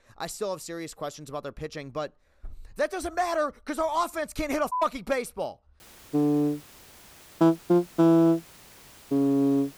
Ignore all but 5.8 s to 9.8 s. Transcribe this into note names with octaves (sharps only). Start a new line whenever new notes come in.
D3
E3
F3
E3
C#3